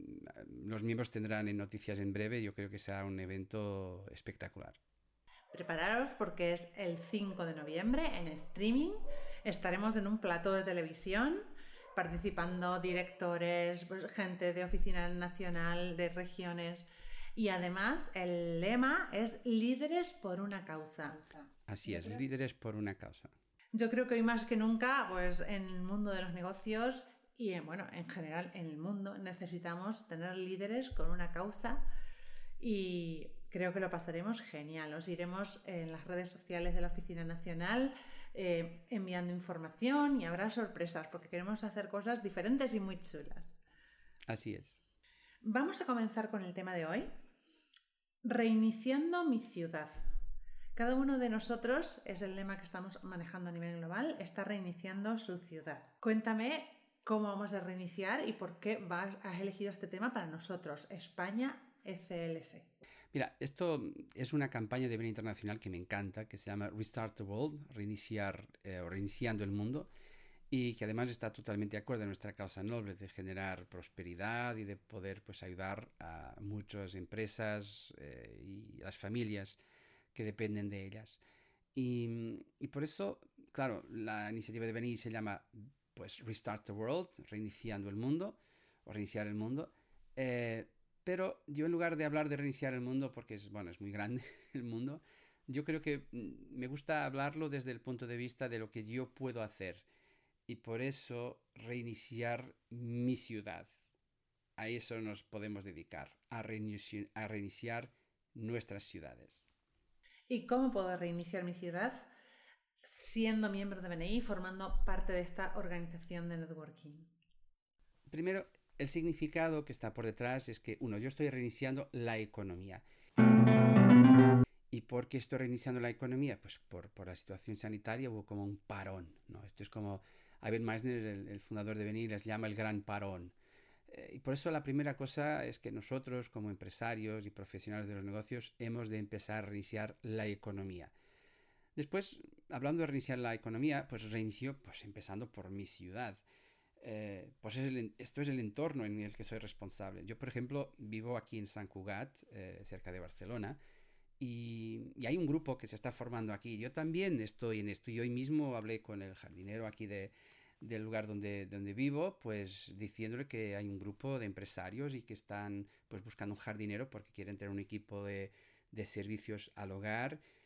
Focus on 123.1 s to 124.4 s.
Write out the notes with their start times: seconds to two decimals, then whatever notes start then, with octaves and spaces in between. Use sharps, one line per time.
123.18 B2 A3
123.37 B2
123.47 A3
123.56 B2
123.76 B2 G3
123.90 B3
123.95 B2
124.04 C4
124.13 B2
124.19 G4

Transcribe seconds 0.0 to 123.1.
los miembros tendrán en noticias en breve. Yo creo que será un evento espectacular. Prepararos porque es el 5 de noviembre en streaming. Estaremos en un plato de televisión participando directores, pues, gente de oficina nacional, de regiones. Y además el lema es líderes por una causa. Así es, líderes por una causa. Yo creo que hoy más que nunca, pues en el mundo de los negocios y bueno, en general en el mundo necesitamos tener líderes con una causa y creo que lo pasaremos genial. Os iremos en las redes sociales de la Oficina Nacional eh, enviando información y habrá sorpresas porque queremos hacer cosas diferentes y muy chulas. Así es. Vamos a comenzar con el tema de hoy. Reiniciando mi ciudad. Cada uno de nosotros, es el lema que estamos manejando a nivel global, está reiniciando su ciudad. Cuéntame cómo vamos a reiniciar y por qué vas, has elegido este tema para nosotros, España FLS. Mira, esto es una campaña de bien internacional que me encanta, que se llama Restart the World, reiniciar eh, reiniciando el mundo, y que además está totalmente de acuerdo en nuestra causa noble de generar prosperidad y de poder pues, ayudar a muchas empresas eh, y las familias que dependen de ellas. Y, por eso, claro, la iniciativa de Beni se llama pues Restart the World, reiniciando el mundo, o reiniciar el mundo. Eh, pero yo en lugar de hablar de reiniciar el mundo, porque es, bueno, es muy grande el mundo, yo creo que mm, me gusta hablarlo desde el punto de vista de lo que yo puedo hacer. Y por eso reiniciar mi ciudad. A eso nos podemos dedicar, a reiniciar, a reiniciar nuestras ciudades. ¿Y cómo puedo reiniciar mi ciudad? Siendo miembro de BNI, formando parte de esta organización de networking. Primero, el significado que está por detrás es que, uno, yo estoy reiniciando la economía.